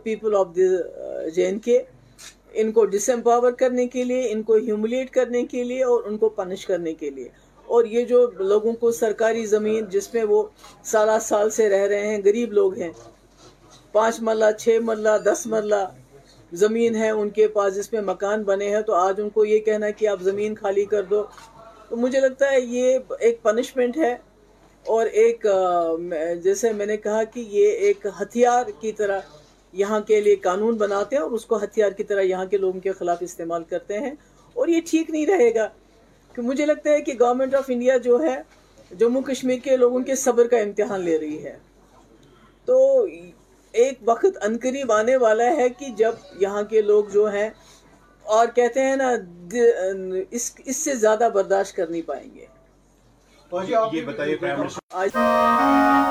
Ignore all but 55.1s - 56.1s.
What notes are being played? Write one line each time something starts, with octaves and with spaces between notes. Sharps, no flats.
A#3 C5 D#5
C#4 D#5 F#5
A#5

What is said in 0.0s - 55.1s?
people of the J and K ان کو ڈس امپاور کرنے کے لیے ان کو ہیوملیٹ کرنے کے لیے اور ان کو پنش کرنے کے لیے اور یہ جو لوگوں کو سرکاری زمین جس میں وہ سالہ سال سے رہ رہے ہیں غریب لوگ ہیں پانچ مرلہ چھ مرلہ دس مرلہ زمین ہے ان کے پاس جس میں مکان بنے ہیں تو آج ان کو یہ کہنا کہ آپ زمین خالی کر دو تو مجھے لگتا ہے یہ ایک پنشمنٹ ہے اور ایک جیسے میں نے کہا کہ یہ ایک ہتھیار کی طرح یہاں کے لیے قانون بناتے ہیں اور اس کو ہتھیار کی طرح یہاں کے لوگوں کے خلاف استعمال کرتے ہیں اور یہ ٹھیک نہیں رہے گا۔ کہ مجھے لگتا ہے کہ گورنمنٹ آف انڈیا جو ہے، جموں کشمیر کے لوگوں کے صبر کا امتحان لے رہی ہے۔ تو ایک وقت عنقریب آنے والا ہے کہ جب یہاں کے لوگ جو ہیں اور کہتے ہیں نا اس سے زیادہ برداشت کر نہیں پائیں گے۔ آج